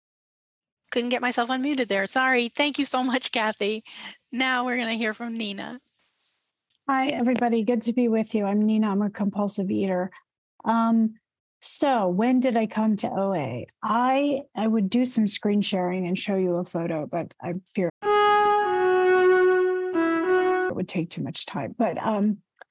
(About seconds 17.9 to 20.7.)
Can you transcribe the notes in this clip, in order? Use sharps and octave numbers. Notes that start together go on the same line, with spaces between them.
G#4
F#4
E4
F#4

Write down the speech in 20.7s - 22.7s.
it would take too much time. But um,